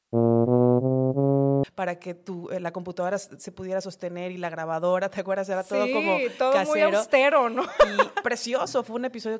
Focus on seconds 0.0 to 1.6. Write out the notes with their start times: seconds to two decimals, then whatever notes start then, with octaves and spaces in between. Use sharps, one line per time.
0.13 A#2
0.47 B2
0.81 C3
1.14 C#3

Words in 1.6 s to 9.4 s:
para que tu, la computadora se pudiera sostener y la grabadora, ¿te acuerdas? Era todo como todo casero. muy austero, ¿no? Y precioso, fue un episodio